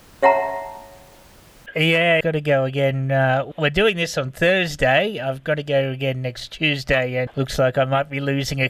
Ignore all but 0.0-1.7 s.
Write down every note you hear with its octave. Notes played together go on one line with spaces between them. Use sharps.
C#5 E5 F#5 A5 A#5